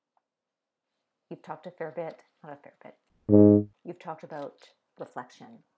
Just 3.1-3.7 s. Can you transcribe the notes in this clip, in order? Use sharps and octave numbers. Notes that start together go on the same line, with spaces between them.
G#2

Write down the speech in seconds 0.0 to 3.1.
You've talked a fair bit, not a fair bit.